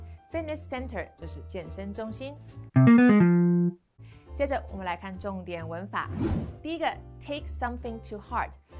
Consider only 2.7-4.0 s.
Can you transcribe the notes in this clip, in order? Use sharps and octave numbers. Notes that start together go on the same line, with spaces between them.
C3
A#3
B3
G#3
F3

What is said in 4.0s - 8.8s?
接着我们来看重点文法。第一个，take something to heart，